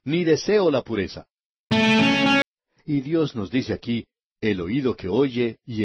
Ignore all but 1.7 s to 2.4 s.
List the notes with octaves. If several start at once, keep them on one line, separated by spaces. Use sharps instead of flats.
A3
C#4
C#4